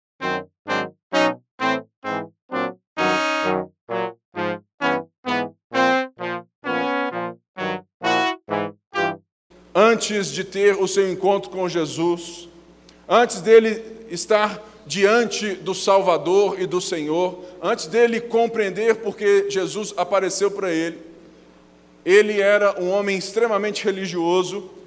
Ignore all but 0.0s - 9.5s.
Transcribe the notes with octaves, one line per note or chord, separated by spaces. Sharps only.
F#2 D#3 F#3 C4
G#2 D#3 F#3 C4 D4
B2 F#3 C#4 D#4
A2 E3 C4
G#2 E3 C4
A#2 F#3 C4 D4
G2 D#3 F#3 C#4 D#4
F#2 D#3 F#3
A#2 F#3
G#2 F3
G2 E3 B3 C#4
G#2 E3 B3
A#2 F3 C4
A#2 F3
A#2 F3 B3 C#4
A#2 F3
G2 D#3 F#3
A#2 F3 E4 F#4
G#2 E3
G2 E3 F4 G4